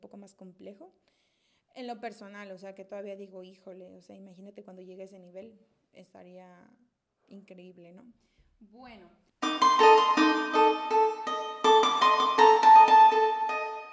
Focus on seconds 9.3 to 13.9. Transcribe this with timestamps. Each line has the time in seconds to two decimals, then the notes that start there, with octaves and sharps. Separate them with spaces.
9.42 D#4 D6
9.62 C6
9.79 A4 D#5 A#5
9.98 C6
10.17 D#4 D6
10.53 A4 D#5
10.91 A4
11.27 D#5
11.64 A4 D6
11.83 D6
12.01 D#5 C6
12.20 D6
12.38 A4 A#5
12.63 A5
12.75 D#5
12.88 A5
13.12 A4
13.49 D#5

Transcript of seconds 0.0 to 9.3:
poco más complejo. En lo personal, o sea, que todavía digo, híjole, o sea, imagínate cuando llegue a ese nivel, estaría increíble, ¿no? Bueno,